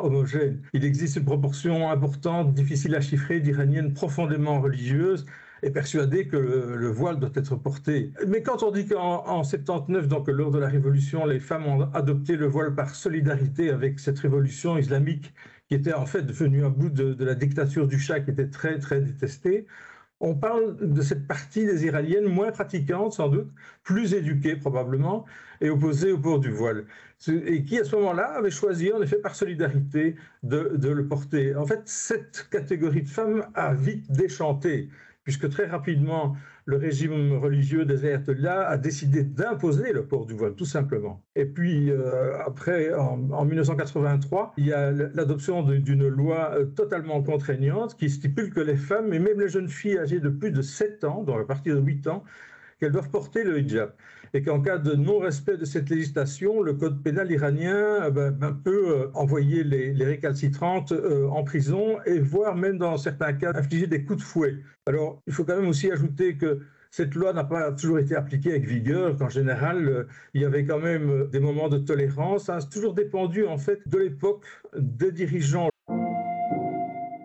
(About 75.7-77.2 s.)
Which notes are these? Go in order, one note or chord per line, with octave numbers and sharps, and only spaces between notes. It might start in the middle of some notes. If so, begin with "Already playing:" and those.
A2 F3 A#3 F4 F5
C3 D#3 F#3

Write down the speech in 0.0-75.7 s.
homogène. Il existe une proportion importante, difficile à chiffrer, d'Iraniennes profondément religieuses et persuadées que le, le, voile doit être porté. Mais quand on dit qu'en 79, donc lors de la Révolution, les femmes ont adopté le voile par solidarité avec cette révolution islamique qui était en fait devenue un bout de, la dictature du Shah qui était très très détestée, on parle de cette partie des Iraniennes moins pratiquantes, sans doute, plus éduquées probablement, et opposées au port du voile. Et qui, à ce moment-là, avait choisi, en effet, par solidarité, de, le porter. En fait, cette catégorie de femmes a vite déchanté puisque très rapidement, le régime religieux des ayatollahs a décidé d'imposer le port du voile, tout simplement. Et puis, euh, après, en, en, 1983, il y a l'adoption d'une loi euh, totalement contraignante qui stipule que les femmes, et même les jeunes filles âgées de plus de 7 ans, donc à partir de 8 ans, qu'elles doivent porter le hijab. Et qu'en cas de non-respect de cette législation, le code pénal iranien ben, ben, peut euh, envoyer les, récalcitrantes euh, en prison et voire même dans certains cas infliger des coups de fouet. Alors, il faut quand même aussi ajouter que cette loi n'a pas toujours été appliquée avec vigueur, qu'en général, euh, il y avait quand même des moments de tolérance. Ça a toujours dépendu, en fait, de l'époque des dirigeants